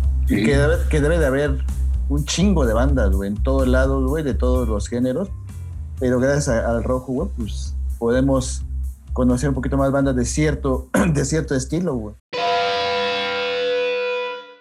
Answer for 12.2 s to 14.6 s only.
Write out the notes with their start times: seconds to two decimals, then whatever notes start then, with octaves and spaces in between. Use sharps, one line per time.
12.34 B4 F5